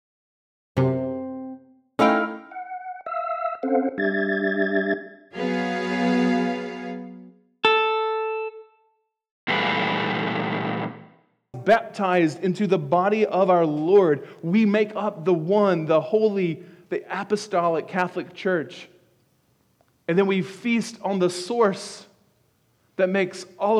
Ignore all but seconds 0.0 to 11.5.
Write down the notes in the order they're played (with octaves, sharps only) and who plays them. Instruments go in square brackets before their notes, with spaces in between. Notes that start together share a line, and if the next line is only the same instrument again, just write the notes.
[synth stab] F#2 C3 [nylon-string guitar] C4
[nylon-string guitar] A3 D#4 F5 [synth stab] C#4 G5 [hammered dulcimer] E4 A#4 D#5
[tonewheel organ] F#5
E5 F5 E6
C4 C#4 A4 C5 F5 F#5
G3 D4 G4 E5 G#6 A6
[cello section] F#3 B3 G#4 F5
[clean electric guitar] A4
[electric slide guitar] A#2 E3 G3 A3 G#4 B4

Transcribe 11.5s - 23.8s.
baptized into the body of our Lord, we make up the one, the holy, the apostolic Catholic Church. And then we feast on the source that makes all